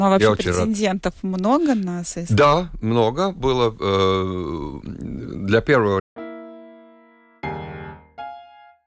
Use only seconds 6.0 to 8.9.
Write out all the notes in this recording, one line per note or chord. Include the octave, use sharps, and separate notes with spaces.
A#3 E4
F#1 D#2 G3 G#5 C7
F5 G#5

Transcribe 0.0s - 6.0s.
а вообще претендентов много на сессии? Да, много. Было э, для первого